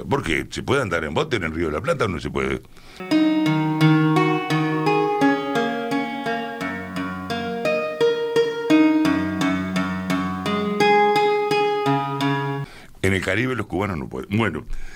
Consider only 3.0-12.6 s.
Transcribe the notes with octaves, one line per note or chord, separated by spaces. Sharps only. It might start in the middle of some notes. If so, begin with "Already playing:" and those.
Already playing: F#3
D#4
D#3
D#3
F#4
D#3
G#4
C#4
A#3
C#4
A#3
F#2
F#2
A#3
D#5
A#4
A#4
D#4
F#2
F#2
F#2
F#2
G#3
G#4
G#4
G#4
C#3
C#3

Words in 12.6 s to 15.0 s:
En el Caribe los cubanos no pueden. Bueno,